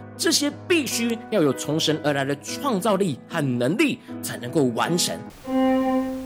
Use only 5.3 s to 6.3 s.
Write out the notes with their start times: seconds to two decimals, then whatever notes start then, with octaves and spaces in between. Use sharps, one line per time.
5.47 C4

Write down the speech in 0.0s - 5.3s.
这些必须要有从神而来的创造力和能力，才能够完成。